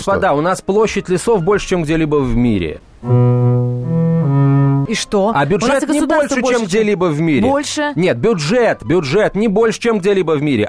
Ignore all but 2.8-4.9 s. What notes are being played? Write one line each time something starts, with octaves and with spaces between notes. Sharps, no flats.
B2
E3
C#3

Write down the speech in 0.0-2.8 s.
Господа, у нас площадь лесов больше, чем где-либо в мире.